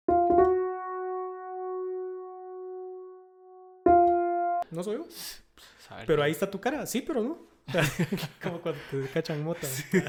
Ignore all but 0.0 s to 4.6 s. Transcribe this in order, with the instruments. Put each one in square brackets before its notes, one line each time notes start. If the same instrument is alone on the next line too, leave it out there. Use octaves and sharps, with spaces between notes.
[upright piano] F4
F4
F#4
F4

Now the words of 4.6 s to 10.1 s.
No soy yo. Pero ahí está tu cara. Sí, pero no. Como cuando te cachan mota.